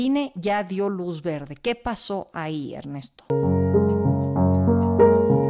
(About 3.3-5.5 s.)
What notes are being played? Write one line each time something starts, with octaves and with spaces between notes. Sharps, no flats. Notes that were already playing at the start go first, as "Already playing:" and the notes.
Already playing: C#3 A#4
F#2
G#3
C#3
F#2
A#3
G#3 A#4
C#3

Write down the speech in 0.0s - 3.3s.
INE ya dio luz verde. ¿Qué pasó ahí, Ernesto?